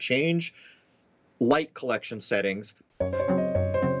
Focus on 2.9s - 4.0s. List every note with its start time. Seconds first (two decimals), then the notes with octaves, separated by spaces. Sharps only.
3.00 F#2 C#5
3.13 C5
3.20 C#5
3.28 C#3 F#3 C4
3.38 D#5
3.55 F#2 C#5
3.74 C5
3.82 C#3 F#3 C4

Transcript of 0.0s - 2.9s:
change light collection settings